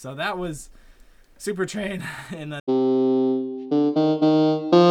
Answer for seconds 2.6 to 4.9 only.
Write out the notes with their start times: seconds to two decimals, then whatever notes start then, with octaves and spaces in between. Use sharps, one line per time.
2.68 C3
3.71 D3
3.95 D#3
4.21 D#3
4.73 F3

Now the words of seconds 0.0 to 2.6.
So that was Super Train in a